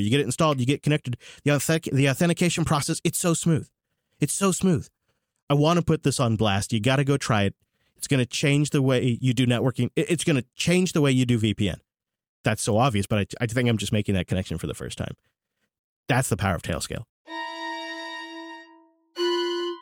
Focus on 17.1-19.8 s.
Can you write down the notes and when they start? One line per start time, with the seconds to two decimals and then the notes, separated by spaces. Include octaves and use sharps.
17.29 E4 A#5 A#6
19.17 F4 B5 C6 F#6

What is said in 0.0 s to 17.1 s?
You get it installed, you get connected. The, authentic- the authentication process, it's so smooth. It's so smooth. I want to put this on blast. You got to go try it. It's going to change the way you do networking. It's going to change the way you do VPN. That's so obvious, but I, I think I'm just making that connection for the first time. That's the power of Tailscale.